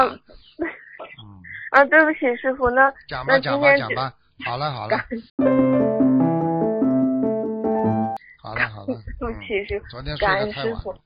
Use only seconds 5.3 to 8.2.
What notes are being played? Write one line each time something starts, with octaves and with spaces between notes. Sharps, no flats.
C3 D5
C5
C3
D5
A3
C3
E3
E3
A3
C3 E5
C3
A3
A3
A3 G5
A5
A2 G5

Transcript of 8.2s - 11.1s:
好了，好了。对不起，师嗯。傅。昨天睡感得恩师傅太晚。